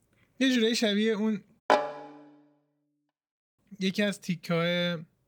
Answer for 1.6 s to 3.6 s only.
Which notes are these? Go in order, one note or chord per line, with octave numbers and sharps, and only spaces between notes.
D3 C#4 D4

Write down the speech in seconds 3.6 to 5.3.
یکی از تیکای